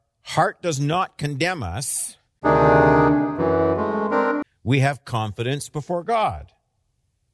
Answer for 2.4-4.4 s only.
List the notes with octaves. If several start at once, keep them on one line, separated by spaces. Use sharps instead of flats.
D2 C3 D#3 D4 D#4 G#4
F#2 E3
G#3 A3
C4 D4 A#4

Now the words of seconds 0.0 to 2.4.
heart does not condemn us,